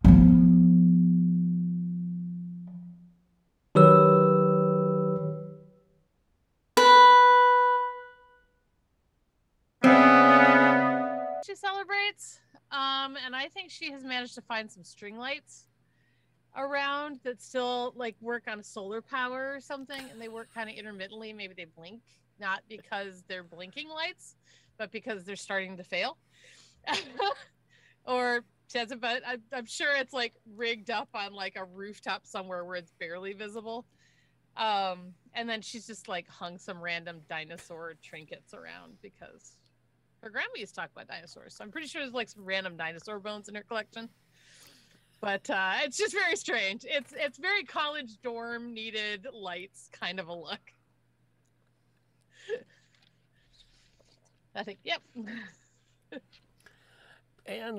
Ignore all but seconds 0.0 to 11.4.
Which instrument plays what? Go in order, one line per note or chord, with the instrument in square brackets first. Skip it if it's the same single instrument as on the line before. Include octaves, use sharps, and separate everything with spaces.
[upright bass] F3 B3
[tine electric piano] D#3 F#3 G4 B4 C#5 E6
[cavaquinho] B4
[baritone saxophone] C#3 [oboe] B3 [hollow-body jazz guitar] C4 [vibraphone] D5 E5 F#5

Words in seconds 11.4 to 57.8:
she celebrates. Um, and I think she has managed to find some string lights around that still like work on solar power or something and they work kind of intermittently maybe they blink not because they're blinking lights, but because they're starting to fail. or but I'm sure it's like rigged up on like a rooftop somewhere where it's barely visible. Um, and then she's just like hung some random dinosaur trinkets around because her grandma used to talk about dinosaurs. So I'm pretty sure there's like some random dinosaur bones in her collection. But uh, it's just very strange. It's it's very college dorm needed lights kind of a look. I think, yep. And